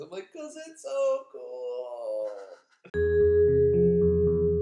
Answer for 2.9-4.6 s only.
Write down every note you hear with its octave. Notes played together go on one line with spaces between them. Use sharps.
E2 G#4
E2
C3
F3
E2
E2